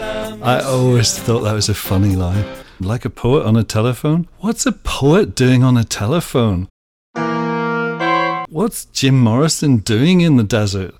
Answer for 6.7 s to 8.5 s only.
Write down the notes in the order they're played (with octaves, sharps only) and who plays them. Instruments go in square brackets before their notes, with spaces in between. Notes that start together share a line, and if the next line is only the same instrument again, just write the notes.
[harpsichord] E3 [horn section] A#3
[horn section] E4 C5 C#5 [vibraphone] F#5 C6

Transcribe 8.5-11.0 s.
What's Jim Morrison doing in the desert?